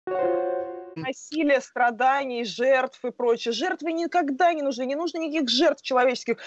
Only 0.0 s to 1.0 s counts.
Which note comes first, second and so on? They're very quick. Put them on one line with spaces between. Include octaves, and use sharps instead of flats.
F#4 C#5 F#5 C5 F4